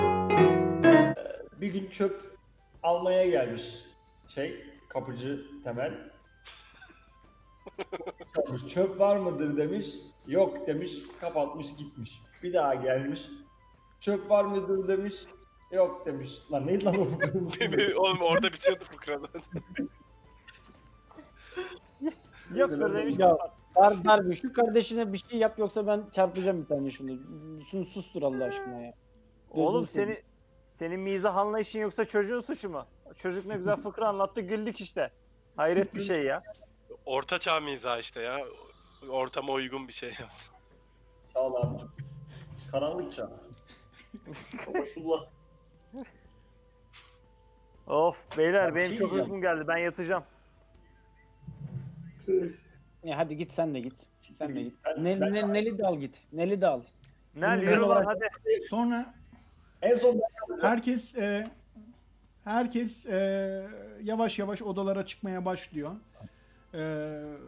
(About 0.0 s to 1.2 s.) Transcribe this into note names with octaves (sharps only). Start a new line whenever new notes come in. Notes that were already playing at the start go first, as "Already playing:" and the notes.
Already playing: F#2 G#4
G#4
E3 F#4
C#2 E4
D#4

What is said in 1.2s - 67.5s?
bir gün çöp almaya gelmiş şey kapıcı Temel. Çöp var mıdır demiş. Yok demiş. Kapatmış gitmiş. Bir daha gelmiş. Çöp var mıdır demiş. Yok demiş. Lan neydi lan o fıkra? Oğlum orada bitiyordu fıkralar. Yoktur demiş. Ya Dar, Darby şu kardeşine bir şey yap yoksa ben çarpacağım bir tane şunu. Şunu sustur Allah aşkına ya. Oğlum Gözünü seveyim. seni senin mizah anlayışın yoksa çocuğun suçu mu? Çocuk ne güzel fıkra anlattı güldük işte. Hayret bir şey ya. Orta çağ mizahı işte ya. Ortama uygun bir şey. Sağ ol abicim. Karanlık çağ. Maşallah. Of beyler benim şey çok diyeceğim. uykum geldi ben yatacağım. Ya hadi git sen de git. Sen de git. Ben- ne, Neli de al git. Neli de al. Nel yürü lan hadi. Sonra En son herkes e, herkes e, yavaş yavaş odalara çıkmaya başlıyor. E,